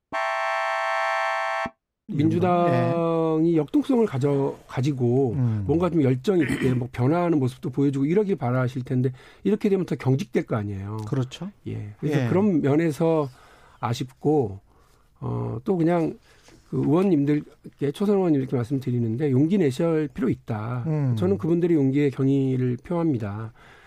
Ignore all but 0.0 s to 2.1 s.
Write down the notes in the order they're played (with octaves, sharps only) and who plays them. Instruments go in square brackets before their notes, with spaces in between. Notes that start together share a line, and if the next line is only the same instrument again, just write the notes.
[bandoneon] E5 G5 A5 A#5 C6 C#6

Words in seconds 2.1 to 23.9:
예. 민주당이 역동성을 가져 가지고 음. 뭔가 좀 열정 있게 뭐 변화하는 모습도 보여주고 이러길 바라실 텐데 이렇게 되면 더 경직될 거 아니에요. 그렇죠. 예. 그래서 예. 그런 면에서 아쉽고 어또 그냥 그 의원님들께 초선 의원님께 말씀드리는데 용기 내실 필요 있다. 음. 저는 그분들의 용기에 경의를 표합니다.